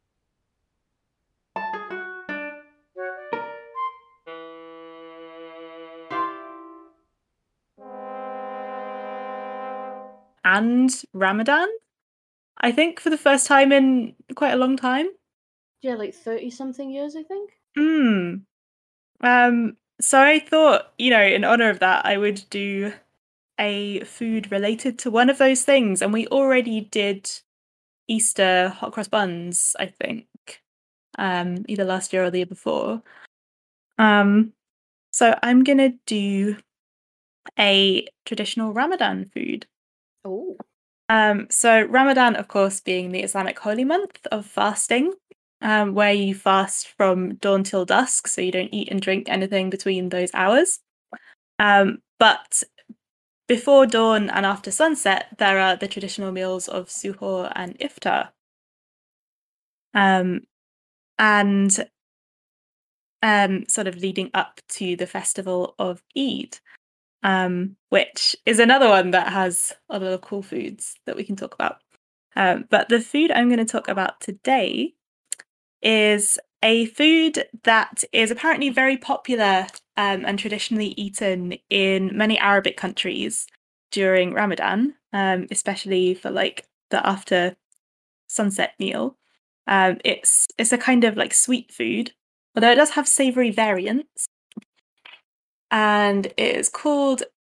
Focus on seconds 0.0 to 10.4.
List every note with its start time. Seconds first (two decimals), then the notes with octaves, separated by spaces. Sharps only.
1.56 A5
1.73 G#4
1.90 F#4
2.29 D4
2.95 F#4 C#5
3.15 D5
3.33 A#4
3.75 C6
4.27 E3
6.10 E4 F4 G4 D5 F5 C6
7.80 G#3 B3 C4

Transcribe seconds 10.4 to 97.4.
and Ramadan. I think for the first time in quite a long time. Yeah, like thirty something years, I think. Hmm. Um. So I thought, you know, in honor of that, I would do a food related to one of those things, and we already did Easter hot cross buns. I think, um, either last year or the year before. Um. So I'm gonna do a traditional Ramadan food. Oh. Um, so Ramadan, of course, being the Islamic holy month of fasting, um, where you fast from dawn till dusk, so you don't eat and drink anything between those hours. Um, but before dawn and after sunset, there are the traditional meals of suhoor and iftar. Um, and um, sort of leading up to the festival of Eid um, which is another one that has a lot of cool foods that we can talk about. Um, but the food I'm going to talk about today is a food that is apparently very popular um, and traditionally eaten in many Arabic countries during Ramadan, um, especially for like the after sunset meal. Um, it's it's a kind of like sweet food, although it does have savory variants and it is called